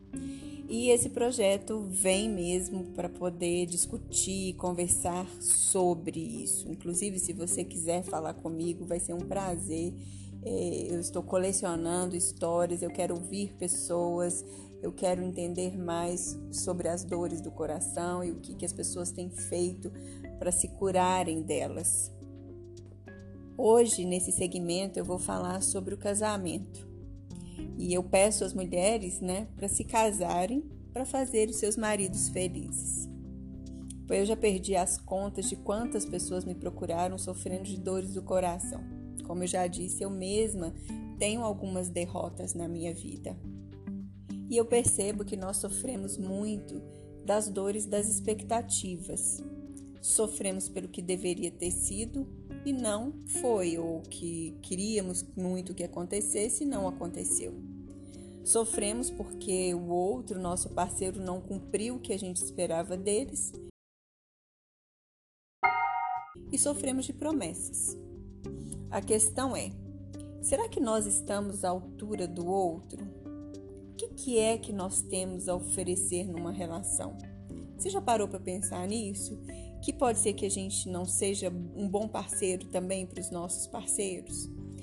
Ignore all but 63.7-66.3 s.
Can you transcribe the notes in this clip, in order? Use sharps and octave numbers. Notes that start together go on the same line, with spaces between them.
F#5 G5 A#5 D#6 F6 C7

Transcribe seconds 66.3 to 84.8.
e sofremos de promessas. A questão é: será que nós estamos à altura do outro? O que, que é que nós temos a oferecer numa relação? Você já parou para pensar nisso? Que pode ser que a gente não seja um bom parceiro também para os nossos parceiros?